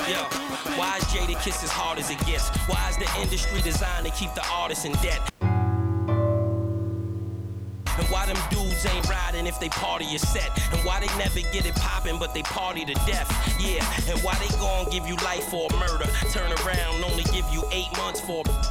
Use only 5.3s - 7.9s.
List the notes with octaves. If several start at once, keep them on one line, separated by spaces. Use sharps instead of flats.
F#2 A2 G#5 C7
A2 D5 E5 C6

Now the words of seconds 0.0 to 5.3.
Yo, why is Jadakiss as hard as it gets? Why is the industry designed to keep the artists in debt?